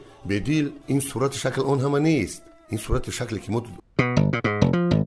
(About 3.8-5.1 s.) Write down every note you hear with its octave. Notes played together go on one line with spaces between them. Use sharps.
B2
G1
A#2
G#2
F1
F3
G#1